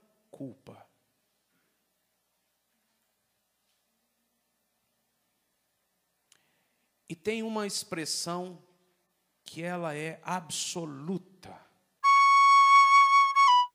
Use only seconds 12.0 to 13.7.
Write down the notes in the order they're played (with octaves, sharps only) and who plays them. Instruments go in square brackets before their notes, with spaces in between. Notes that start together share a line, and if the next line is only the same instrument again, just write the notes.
[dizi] C#6
C#6
B5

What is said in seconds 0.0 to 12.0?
culpa. E tem uma expressão que ela é absoluta.